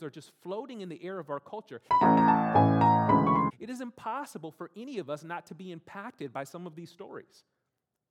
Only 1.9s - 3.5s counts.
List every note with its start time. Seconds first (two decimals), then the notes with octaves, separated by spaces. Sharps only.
1.91 B5
2.01 A1 A2 E3 A#5
2.17 A#5
2.28 A5
2.54 A1 A2 E3 G#5
2.81 A#5
3.08 D2 C#3 E3 G#3 B5
3.27 C#6
3.35 C6